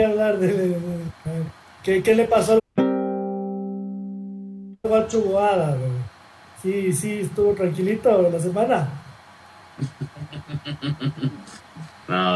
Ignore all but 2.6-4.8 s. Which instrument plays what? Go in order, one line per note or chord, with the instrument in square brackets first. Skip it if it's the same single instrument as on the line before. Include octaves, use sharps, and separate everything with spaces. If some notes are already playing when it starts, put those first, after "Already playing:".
[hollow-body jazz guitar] G3 C4 G4 A#4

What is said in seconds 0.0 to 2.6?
hablar de, ¿Qué, ¿Qué, le pasó al